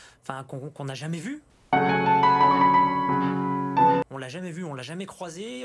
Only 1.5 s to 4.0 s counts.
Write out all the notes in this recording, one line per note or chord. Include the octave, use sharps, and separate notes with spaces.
C#3 F#3 A3 C#4 F#5
G#5
A5
B5
D3 F#3 C#4 B5
C#6
B5
B5
C#3 F#3 C#4
C#3 F3 B3 A5